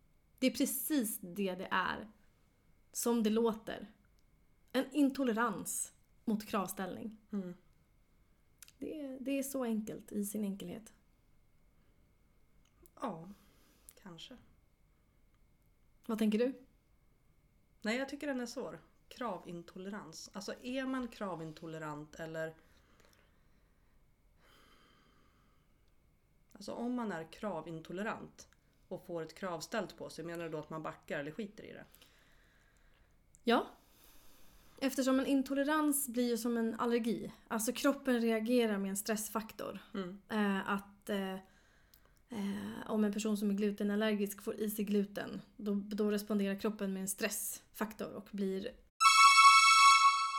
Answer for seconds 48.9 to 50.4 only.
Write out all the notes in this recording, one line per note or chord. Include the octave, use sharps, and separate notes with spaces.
C#6 E6